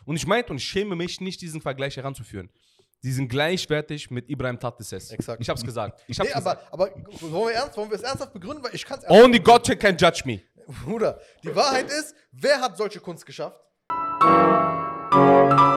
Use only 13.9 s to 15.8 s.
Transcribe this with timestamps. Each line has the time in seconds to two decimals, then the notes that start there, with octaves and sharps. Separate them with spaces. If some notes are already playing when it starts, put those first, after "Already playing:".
Already playing: B5 E6
14.21 F#2 E3 G3 A#3 C#6 E6
15.12 C#3 F#3 A#3 C#4 B5 D6
15.51 E6
15.58 B5 D6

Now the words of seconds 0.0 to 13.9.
Und ich meinte, und ich schäme mich nicht, diesen Vergleich heranzuführen. Die sind gleichwertig mit Ibrahim Tatlises. Exakt. Ich hab's gesagt. Ich hab's Nee, gesagt. aber, aber wollen, wir ernst, wollen wir es ernsthaft begründen? Weil ich kann es Only God can judge me. Bruder, die Wahrheit ist, wer hat solche Kunst geschafft?